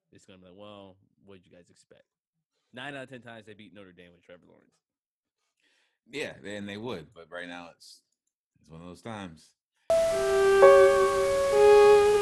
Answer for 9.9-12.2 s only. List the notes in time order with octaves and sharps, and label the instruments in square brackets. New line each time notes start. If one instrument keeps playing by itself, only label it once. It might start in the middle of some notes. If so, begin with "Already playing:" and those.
Already playing: [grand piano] E5
[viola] G4
[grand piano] C#5
[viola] G#4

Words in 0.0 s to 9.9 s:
It's gonna be like, well, what did you guys expect? Nine out of ten times they beat Notre Dame with Trevor Lawrence. Yeah, and they would, but right now it's it's one of those times.